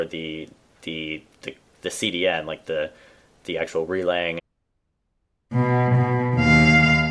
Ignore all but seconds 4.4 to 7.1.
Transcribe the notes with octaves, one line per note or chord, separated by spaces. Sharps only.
B2
B2
D#2 F5